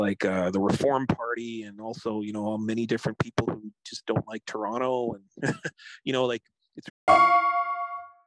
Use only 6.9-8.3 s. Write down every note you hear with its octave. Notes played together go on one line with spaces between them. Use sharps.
F5 C#6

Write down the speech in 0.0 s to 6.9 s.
like uh, the Reform Party and also you know many different people who just don't like Toronto and you know like it's